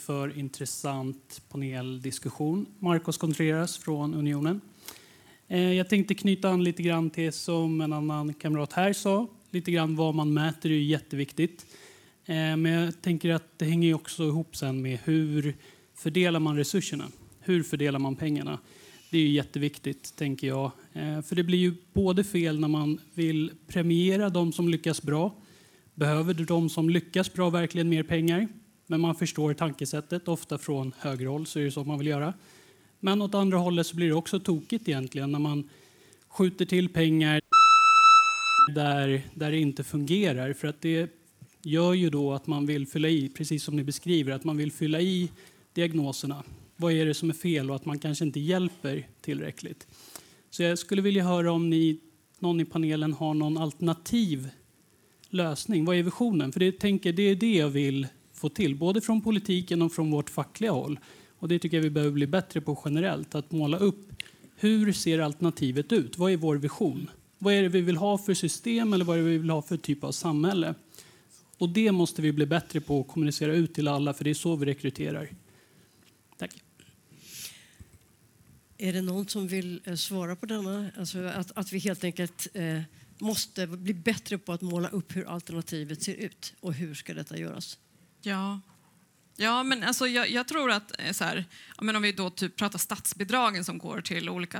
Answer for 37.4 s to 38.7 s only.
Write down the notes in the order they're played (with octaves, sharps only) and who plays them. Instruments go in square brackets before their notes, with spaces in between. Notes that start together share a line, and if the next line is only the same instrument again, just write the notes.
[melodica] E6